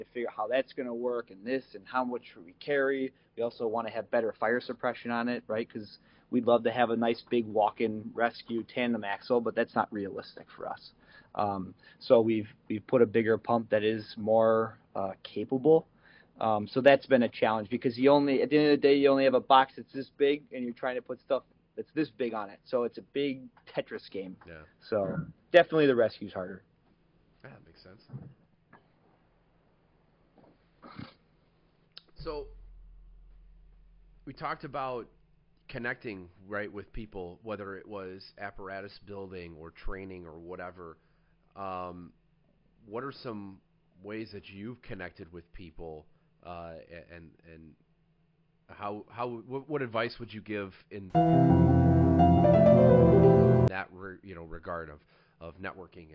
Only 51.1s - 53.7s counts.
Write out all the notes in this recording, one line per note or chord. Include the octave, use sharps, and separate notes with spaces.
E3 F5
C3
F2
F2
E3
C3
F2 F5
F2
D5
A3 E5
D5
B2
C5
E2 B4
E4
E2
G4
A3 G4
B2